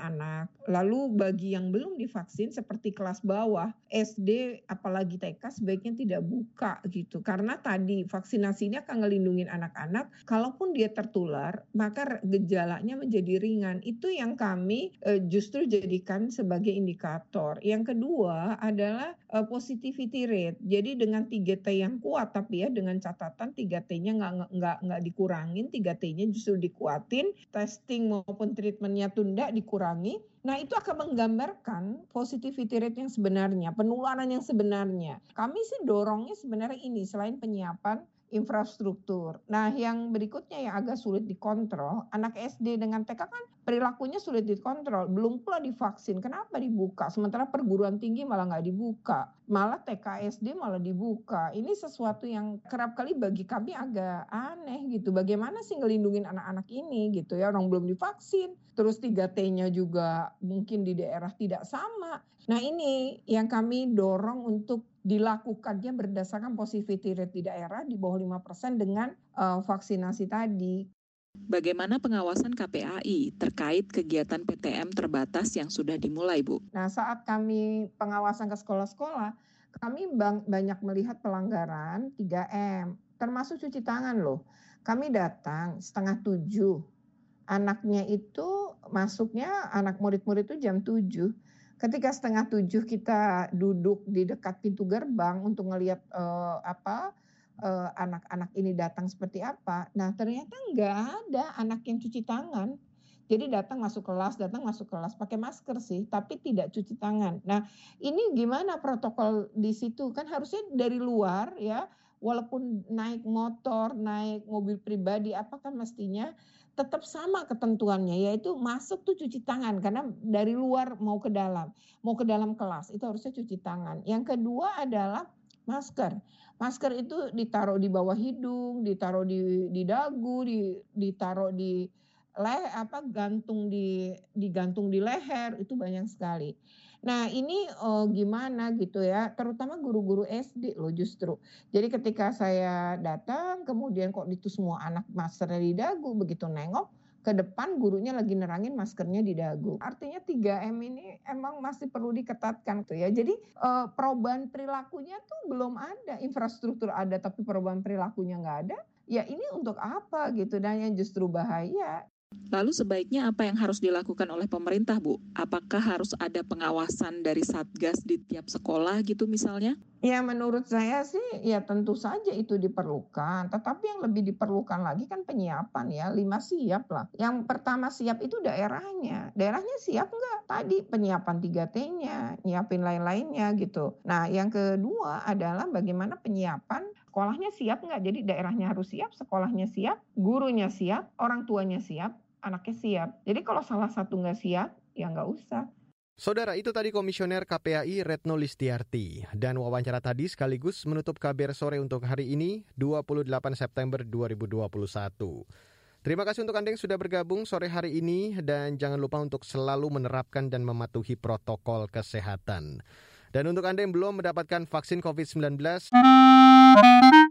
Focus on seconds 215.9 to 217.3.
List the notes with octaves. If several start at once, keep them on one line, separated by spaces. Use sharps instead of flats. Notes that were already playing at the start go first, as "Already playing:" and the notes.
B3
C4
G#3
B3
C4
D#4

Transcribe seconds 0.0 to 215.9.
anak. Lalu bagi yang belum divaksin seperti kelas bawah, SD apalagi TK sebaiknya tidak buka gitu. Karena tadi vaksinasi ini akan ngelindungin anak-anak kalaupun dia tertular maka gejalanya menjadi ringan. Itu yang kami justru jadikan sebagai indikator. Yang kedua adalah uh, positivity rate. Jadi dengan 3T yang kuat tapi ya dengan catatan 3T-nya nggak nggak nggak dikurangin, 3T-nya justru dikuatin, testing maupun treatmentnya tunda dikurangi. Nah itu akan menggambarkan positivity rate yang sebenarnya, penularan yang sebenarnya. Kami sih dorongnya sebenarnya ini selain penyiapan infrastruktur. Nah, yang berikutnya yang agak sulit dikontrol, anak SD dengan TK kan perilakunya sulit dikontrol, belum pula divaksin. Kenapa dibuka? Sementara perguruan tinggi malah nggak dibuka, malah TK SD malah dibuka. Ini sesuatu yang kerap kali bagi kami agak aneh gitu. Bagaimana sih ngelindungin anak-anak ini gitu ya, orang belum divaksin. Terus 3T-nya juga mungkin di daerah tidak sama. Nah, ini yang kami dorong untuk dilakukannya berdasarkan positivity rate di daerah di bawah 5% dengan uh, vaksinasi tadi. Bagaimana pengawasan KPAI terkait kegiatan PTM terbatas yang sudah dimulai, Bu? Nah, saat kami pengawasan ke sekolah-sekolah, kami bang, banyak melihat pelanggaran 3M, termasuk cuci tangan loh. Kami datang setengah tujuh, anaknya itu masuknya, anak murid-murid itu jam tujuh ketika setengah tujuh kita duduk di dekat pintu gerbang untuk ngelihat uh, apa uh, anak-anak ini datang seperti apa. Nah ternyata nggak ada anak yang cuci tangan. Jadi datang masuk kelas, datang masuk kelas pakai masker sih, tapi tidak cuci tangan. Nah ini gimana protokol di situ kan harusnya dari luar ya, walaupun naik motor, naik mobil pribadi, apakah mestinya tetap sama ketentuannya yaitu masuk tuh cuci tangan karena dari luar mau ke dalam mau ke dalam kelas itu harusnya cuci tangan. Yang kedua adalah masker. Masker itu ditaruh di bawah hidung ditaruh di di dagu di ditaruh di leh apa gantung di digantung di leher itu banyak sekali. Nah ini oh, gimana gitu ya, terutama guru-guru SD loh justru. Jadi ketika saya datang, kemudian kok itu semua anak maskernya di dagu, begitu nengok ke depan gurunya lagi nerangin maskernya di dagu. Artinya 3M ini emang masih perlu diketatkan tuh ya. Jadi eh, perubahan perilakunya tuh belum ada, infrastruktur ada tapi perubahan perilakunya nggak ada. Ya ini untuk apa gitu dan yang justru bahaya Lalu sebaiknya apa yang harus dilakukan oleh pemerintah, Bu? Apakah harus ada pengawasan dari Satgas di tiap sekolah gitu misalnya? Ya menurut saya sih ya tentu saja itu diperlukan. Tetapi yang lebih diperlukan lagi kan penyiapan ya. Lima siap lah. Yang pertama siap itu daerahnya. Daerahnya siap nggak? Tadi penyiapan 3T-nya, nyiapin lain-lainnya gitu. Nah yang kedua adalah bagaimana penyiapan sekolahnya siap nggak? Jadi daerahnya harus siap, sekolahnya siap, gurunya siap, orang tuanya siap, anaknya siap. Jadi kalau salah satu nggak siap, ya nggak usah. Saudara, itu tadi Komisioner KPAI Retno Listiarti. Dan wawancara tadi sekaligus menutup kabar sore untuk hari ini, 28 September 2021. Terima kasih untuk Anda yang sudah bergabung sore hari ini dan jangan lupa untuk selalu menerapkan dan mematuhi protokol kesehatan. Dan untuk Anda yang belum mendapatkan vaksin COVID-19,